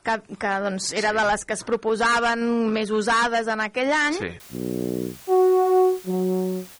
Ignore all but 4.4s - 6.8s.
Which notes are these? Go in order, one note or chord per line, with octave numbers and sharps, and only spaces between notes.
B1
F#4
F#3